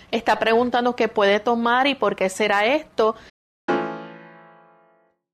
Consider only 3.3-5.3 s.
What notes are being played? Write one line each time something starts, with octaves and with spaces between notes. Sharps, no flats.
E3 F3 A3 C#4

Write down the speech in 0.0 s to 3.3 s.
Está preguntando qué puede tomar y por qué será esto.